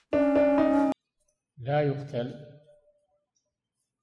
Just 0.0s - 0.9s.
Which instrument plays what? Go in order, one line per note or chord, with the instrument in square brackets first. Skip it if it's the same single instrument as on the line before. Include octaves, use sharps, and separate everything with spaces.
[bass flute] C#4 [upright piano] D4
[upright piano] D4
D#4